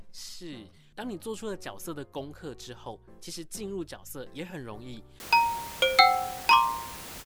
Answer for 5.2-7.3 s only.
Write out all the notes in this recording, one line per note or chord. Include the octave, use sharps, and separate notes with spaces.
A#5
C5 D7
F#5 G5 E6
A#5 C6 D6